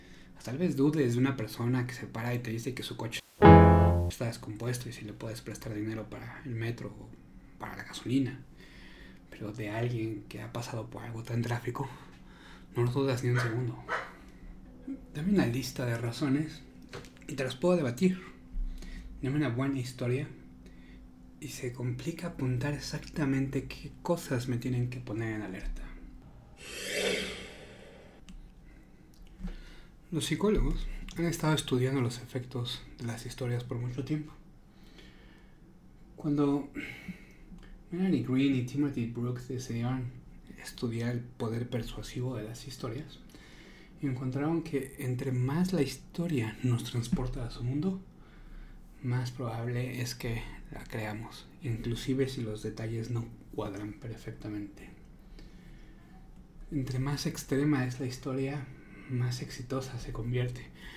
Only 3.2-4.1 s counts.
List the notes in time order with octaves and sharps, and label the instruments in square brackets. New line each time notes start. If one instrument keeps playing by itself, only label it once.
[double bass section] F2 [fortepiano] E3 G#3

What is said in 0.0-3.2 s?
Tal vez dudes de una persona que se para y te dice que su coche